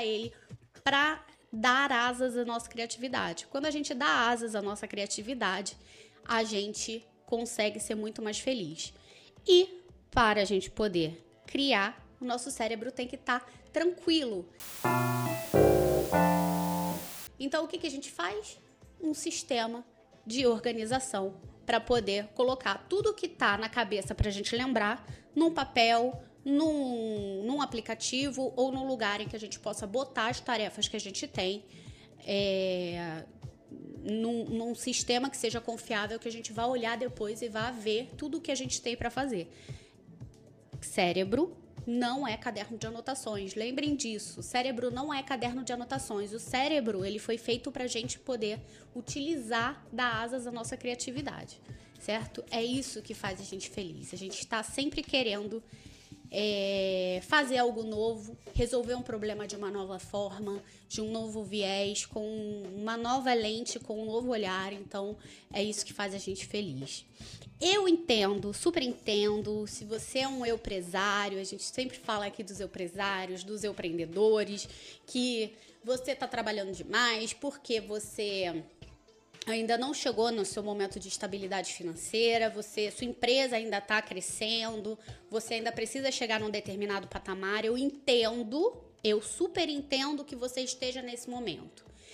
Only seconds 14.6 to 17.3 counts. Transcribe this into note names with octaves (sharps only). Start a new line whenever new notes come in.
B2 F4 A5
E5
G#1 C#2 G4
F2 D4 E5